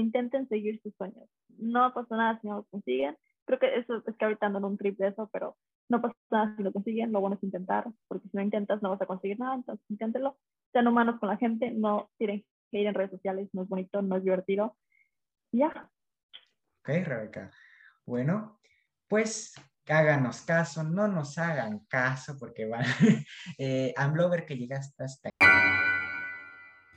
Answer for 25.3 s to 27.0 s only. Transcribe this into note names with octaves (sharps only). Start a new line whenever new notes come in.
F6 F#6 B6 C#7 D7